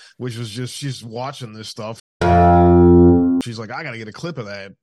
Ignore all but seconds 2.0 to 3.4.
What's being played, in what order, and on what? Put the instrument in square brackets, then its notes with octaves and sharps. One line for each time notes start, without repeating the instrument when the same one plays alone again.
[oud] F2